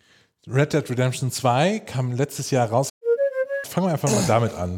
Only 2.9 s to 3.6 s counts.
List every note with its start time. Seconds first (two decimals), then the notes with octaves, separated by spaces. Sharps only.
3.03 A#4
3.17 C#5
3.31 C5
3.45 C#5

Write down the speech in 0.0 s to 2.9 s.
Red Dead Redemption 2 kam letztes Jahr raus.